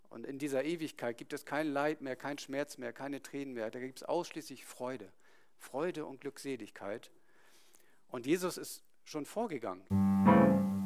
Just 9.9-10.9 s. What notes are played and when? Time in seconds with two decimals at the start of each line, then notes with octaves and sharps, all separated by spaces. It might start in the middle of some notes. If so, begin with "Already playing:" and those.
Already playing: G2
10.26 C#3 E3 A3 C4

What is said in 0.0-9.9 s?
Und in dieser Ewigkeit gibt es kein Leid mehr, kein Schmerz mehr, keine Tränen mehr. Da gibt es ausschließlich Freude. Freude und Glückseligkeit. Und Jesus ist schon vorgegangen.